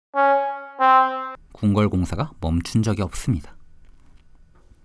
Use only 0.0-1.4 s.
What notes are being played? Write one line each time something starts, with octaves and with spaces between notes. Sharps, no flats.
C#4
C4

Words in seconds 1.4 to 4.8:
궁궐공사가 멈춘 적이 없습니다.